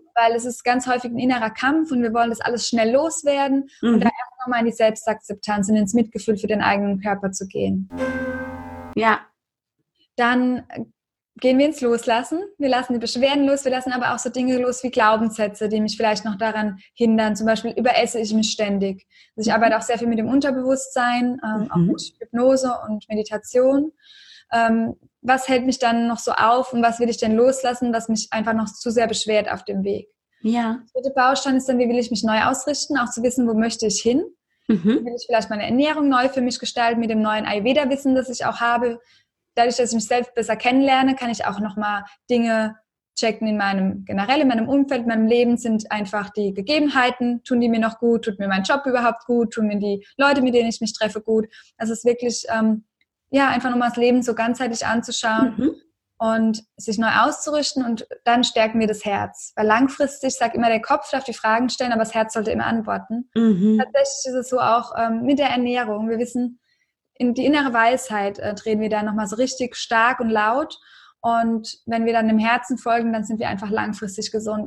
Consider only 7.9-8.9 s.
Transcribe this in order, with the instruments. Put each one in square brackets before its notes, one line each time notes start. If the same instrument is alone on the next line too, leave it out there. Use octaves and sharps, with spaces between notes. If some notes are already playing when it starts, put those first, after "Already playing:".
Already playing: [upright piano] F2
[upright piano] E2 [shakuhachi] C5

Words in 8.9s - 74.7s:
Ja, dann gehen wir ins Loslassen. Wir lassen die Beschwerden los, wir lassen aber auch so Dinge los wie Glaubenssätze, die mich vielleicht noch daran hindern. Zum Beispiel überesse ich mich ständig. Also ich arbeite auch sehr viel mit dem Unterbewusstsein, ähm, mhm. auch mit Hypnose und Meditation. Ähm, was hält mich dann noch so auf und was will ich denn loslassen, was mich einfach noch zu sehr beschwert auf dem Weg? Ja. Der dritte Baustein ist dann, wie will ich mich neu ausrichten, auch zu wissen, wo möchte ich hin. Mhm. Will ich vielleicht meine Ernährung neu für mich gestalten mit dem neuen Ayurveda-Wissen, das ich auch habe? Dadurch, dass ich mich selbst besser kennenlerne, kann ich auch nochmal Dinge checken in meinem, generell in meinem Umfeld, in meinem Leben sind einfach die Gegebenheiten, tun die mir noch gut, tut mir mein Job überhaupt gut, tun mir die Leute, mit denen ich mich treffe, gut. Also es ist wirklich, ähm, ja, einfach nochmal das Leben so ganzheitlich anzuschauen mhm. und sich neu auszurichten und dann stärken wir das Herz. Weil langfristig, sagt immer, der Kopf darf die Fragen stellen, aber das Herz sollte immer antworten. Mhm. Tatsächlich ist es so auch ähm, mit der Ernährung. Wir wissen, in die innere Weisheit äh, drehen wir da nochmal so richtig stark und laut. Und wenn wir dann dem Herzen folgen, dann sind wir einfach langfristig gesund.